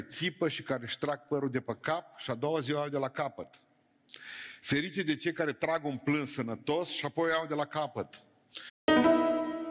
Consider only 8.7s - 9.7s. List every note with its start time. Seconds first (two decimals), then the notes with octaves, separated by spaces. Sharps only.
8.88 D#4
8.96 B3
9.04 E4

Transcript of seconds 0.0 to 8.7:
țipă și care își trag părul de pe cap și a doua zi au de la capăt. Ferice de cei care trag un plâns sănătos și apoi au de la capăt.